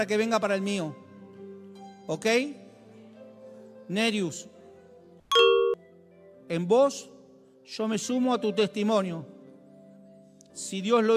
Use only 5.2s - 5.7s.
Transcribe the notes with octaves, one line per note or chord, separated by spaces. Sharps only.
G4 A#4 C#6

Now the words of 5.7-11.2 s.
en vos yo me sumo a tu testimonio. Si Dios lo